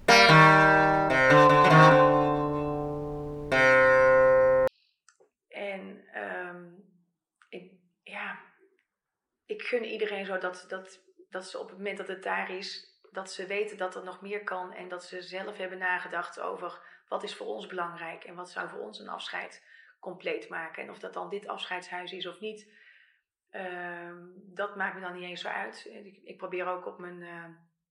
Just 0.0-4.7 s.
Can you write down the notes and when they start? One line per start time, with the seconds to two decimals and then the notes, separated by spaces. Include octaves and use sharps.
0.08 G3 A#3
0.29 D#3 G3
1.10 C3
1.30 D3
1.49 D3
1.64 F#3
1.70 C3 D#3
1.91 D3
3.52 C3